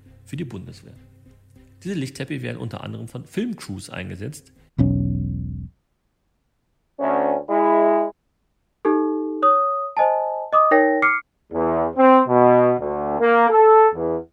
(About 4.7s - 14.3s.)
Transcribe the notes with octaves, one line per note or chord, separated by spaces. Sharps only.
E1 B1 C#4
D2 C#4
G#3 E4
D#4 G4 A4
C#5 D#6
C5 D#5 G#5 A5
D#5 D6 D#6
D#4 A#4 C#5 G5 A#6
D6 F6 C7 C#7
E2
C4
B2
D2
A#3
A4
E2